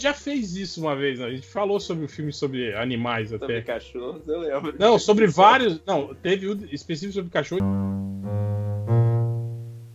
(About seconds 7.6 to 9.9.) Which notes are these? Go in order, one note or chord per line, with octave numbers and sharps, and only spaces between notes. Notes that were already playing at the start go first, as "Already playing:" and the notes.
Already playing: G2
G#2
A#2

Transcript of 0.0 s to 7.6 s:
já fez isso uma vez, né? A gente falou sobre o filme sobre animais Sobre até. cachorros, eu lembro. Não, sobre vários. Não, teve um específico sobre cachorro